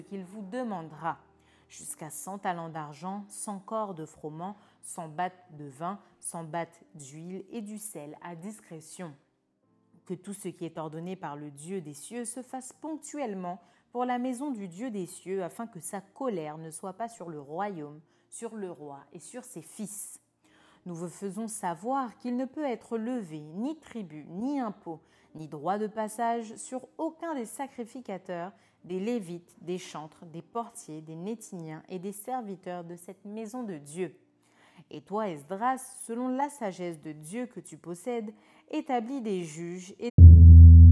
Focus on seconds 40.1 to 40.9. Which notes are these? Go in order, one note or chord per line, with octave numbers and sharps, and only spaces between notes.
E2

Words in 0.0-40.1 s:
qu'il vous demandera jusqu'à 100 talents d'argent, 100 corps de froment, 100 battes de vin, 100 battes d'huile et du sel à discrétion. Que tout ce qui est ordonné par le Dieu des cieux se fasse ponctuellement pour la maison du Dieu des cieux, afin que sa colère ne soit pas sur le royaume, sur le roi et sur ses fils. Nous vous faisons savoir qu'il ne peut être levé ni tribut, ni impôt, ni droit de passage sur aucun des sacrificateurs, des lévites, des chantres, des portiers, des nétiniens et des serviteurs de cette maison de Dieu. Et toi, Esdras, selon la sagesse de Dieu que tu possèdes, établis des juges et